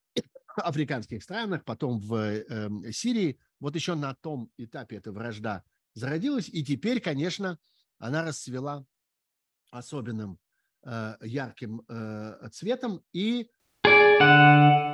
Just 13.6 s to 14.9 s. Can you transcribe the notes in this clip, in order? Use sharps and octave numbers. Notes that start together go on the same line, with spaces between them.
G#4 D5
D3 F#5